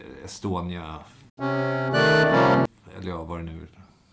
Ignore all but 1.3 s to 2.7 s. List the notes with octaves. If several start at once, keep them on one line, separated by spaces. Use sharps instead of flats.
C3 C#4
D#3 A3 D5 F#6
C3 F3 G3 A#3 C#4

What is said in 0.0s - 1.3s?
Estonia,